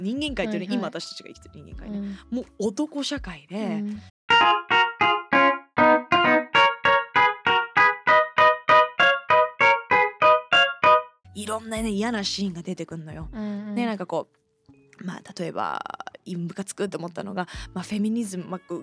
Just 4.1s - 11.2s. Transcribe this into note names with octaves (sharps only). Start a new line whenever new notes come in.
A#4
F4 G#4
F#4 A#4
F4 G#4
C#4 F4
B3 D#4
F4
B3 D#4
A#4 C#5
A#4 C#5
G#4 B4
F#4 A#4
G#4 B4
B4 D#5
B4 D#5
B4 D#5
C#5 F5
B4 D#5
A#4 C#5
G#4 B4
B4 D#5
C#5 F5
B4 D#5